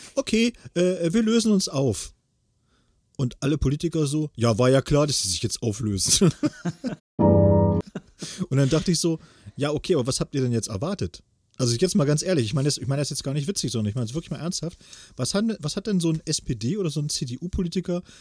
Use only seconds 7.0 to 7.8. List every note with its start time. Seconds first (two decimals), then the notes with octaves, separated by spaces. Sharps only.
7.19 E2 G2 G#4 A#5